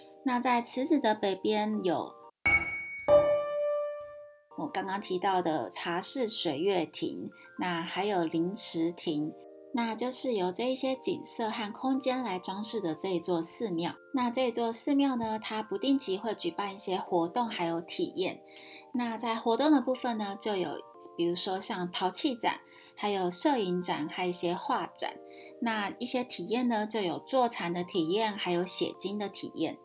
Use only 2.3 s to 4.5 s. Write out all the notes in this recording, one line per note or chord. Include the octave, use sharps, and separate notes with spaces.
C#7
D5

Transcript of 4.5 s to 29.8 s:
我刚刚提到的茶室水月亭，那还有临池亭，那就是由这一些景色和空间来装饰的这一座寺庙。那这座寺庙呢，它不定期会举办一些活动，还有体验。那在活动的部分呢，就有比如说像陶器展，还有摄影展，还有一些画展。那一些体验呢，就有坐禅的体验，还有写经的体验。